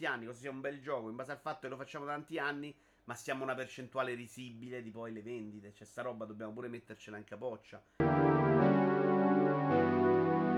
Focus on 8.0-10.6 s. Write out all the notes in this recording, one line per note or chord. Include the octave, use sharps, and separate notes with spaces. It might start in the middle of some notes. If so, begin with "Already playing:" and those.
Already playing: E2 D3 A#3 E4 G4
D3 G3 C#4 F#4
G2 E3 B3 F#4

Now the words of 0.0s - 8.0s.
anni, cosa sia un bel gioco in base al fatto che lo facciamo da tanti anni, ma siamo una percentuale risibile di poi le vendite. Cioè, sta roba dobbiamo pure mettercela in capoccia.